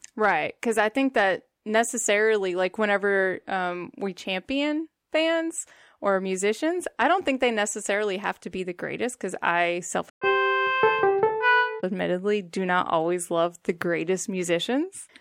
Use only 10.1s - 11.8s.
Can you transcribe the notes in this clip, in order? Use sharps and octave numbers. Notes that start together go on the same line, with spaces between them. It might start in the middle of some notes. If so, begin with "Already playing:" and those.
G4 C5
A4
G4
A4
B4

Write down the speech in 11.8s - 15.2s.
admittedly do not always love the greatest musicians.